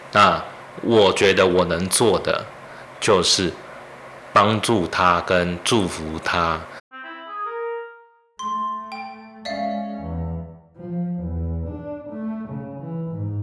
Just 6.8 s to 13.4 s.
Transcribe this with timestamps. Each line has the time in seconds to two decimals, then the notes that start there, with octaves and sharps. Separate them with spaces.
6.92 C4
7.04 E4
7.28 G#4
7.45 A#4
8.39 A3 C6
8.92 G5
9.45 G#3 C#4 D5 E5 F5
10.01 E2
10.76 F3
11.19 E2
11.67 D4
12.09 A3
12.49 C#3
12.80 E3
13.10 G#2